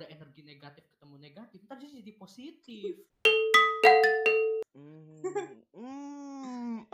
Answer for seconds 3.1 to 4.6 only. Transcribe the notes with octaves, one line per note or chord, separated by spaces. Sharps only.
A4 G7
D#6 B6
A4 F5 F#5
A6
A4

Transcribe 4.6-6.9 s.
Hmm, hmm,